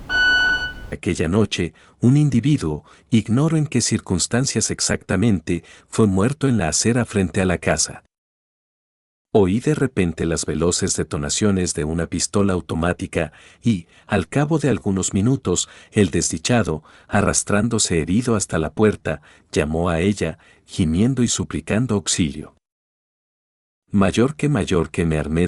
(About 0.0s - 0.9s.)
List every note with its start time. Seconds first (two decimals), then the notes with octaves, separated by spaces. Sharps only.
0.11 F#6